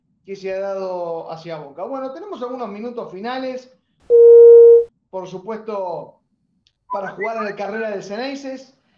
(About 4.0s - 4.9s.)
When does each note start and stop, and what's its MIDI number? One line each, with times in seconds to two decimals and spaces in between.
4.11 4.78 70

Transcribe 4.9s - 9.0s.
por supuesto, para jugar en la carrera del Ceneices